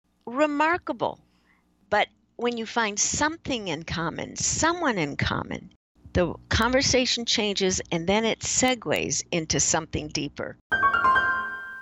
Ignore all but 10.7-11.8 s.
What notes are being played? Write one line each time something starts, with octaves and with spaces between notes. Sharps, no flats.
G6
C#6
F6
C6
G6